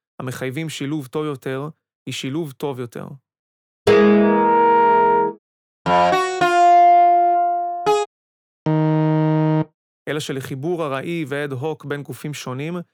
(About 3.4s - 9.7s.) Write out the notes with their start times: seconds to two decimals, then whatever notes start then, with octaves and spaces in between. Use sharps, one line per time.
3.87 E3 G#3 A#3
4.24 A#4
5.86 F2
6.12 F#4
6.41 F4
7.86 G#4
8.66 D#3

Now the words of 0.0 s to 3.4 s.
המחייבים שילוב טוב יותר, היא שילוב טוב יותר.